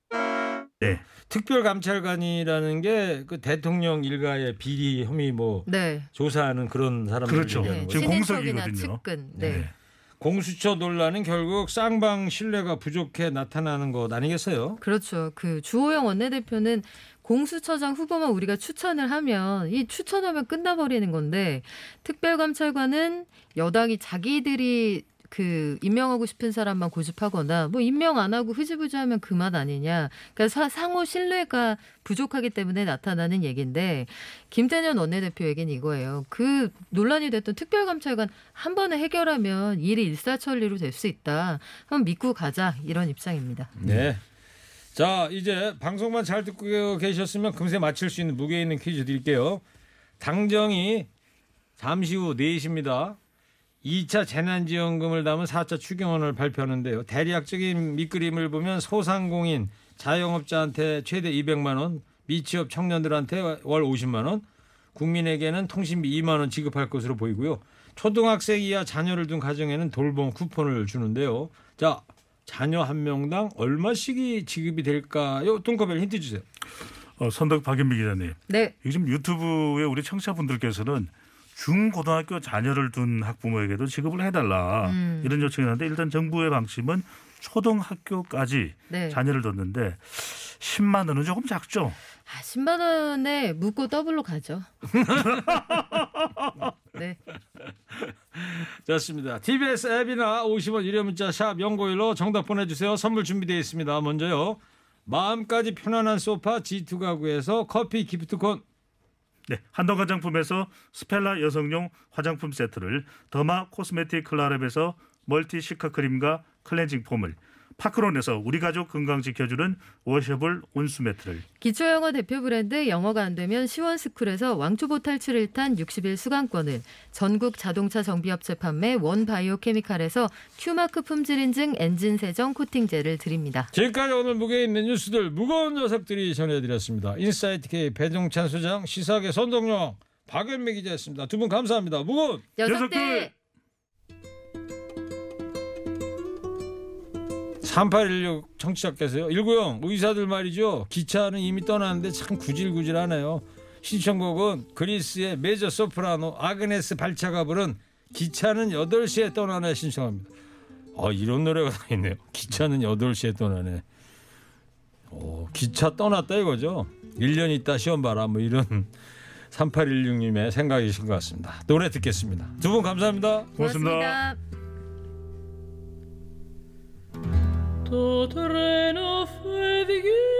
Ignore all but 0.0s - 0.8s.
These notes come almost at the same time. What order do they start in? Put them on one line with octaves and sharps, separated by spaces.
A#4 A#3 E4 C#4 F#4